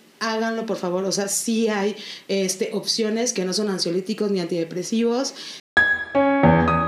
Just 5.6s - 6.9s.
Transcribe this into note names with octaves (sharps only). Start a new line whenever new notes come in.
G#6
C#4
E2
D#6